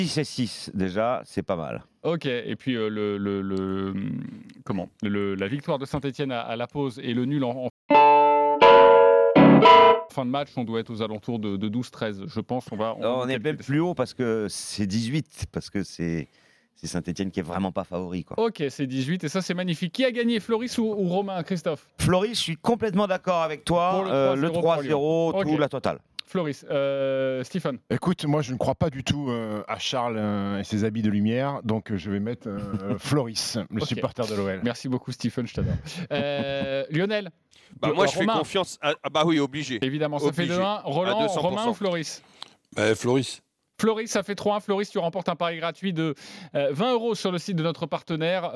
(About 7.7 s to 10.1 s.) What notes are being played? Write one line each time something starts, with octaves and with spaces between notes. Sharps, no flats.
D4 A4
A#4 C#5 E5 A5 B5
D3 F#3 A3 B3 C#4 D#4
A4 A#4 E5 B5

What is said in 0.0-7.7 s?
Abi, c'est 6. Déjà, c'est pas mal. Ok, et puis euh, le, le, le- comment le, la victoire de Saint-Etienne à, à la pause et le nul en, en